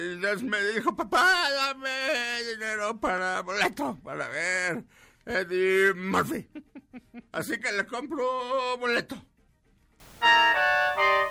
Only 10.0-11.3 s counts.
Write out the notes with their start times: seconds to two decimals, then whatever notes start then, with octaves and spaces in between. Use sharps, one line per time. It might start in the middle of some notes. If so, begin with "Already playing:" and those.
10.22 A#3 E4 A4 A#5
10.54 C#5 D5 F#5 A5
10.96 G4 D5 D#5 A#5 C6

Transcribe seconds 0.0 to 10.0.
les me dijo, papá, dame dinero para boleto, para ver Eddie Murphy. Así que le compro boleto.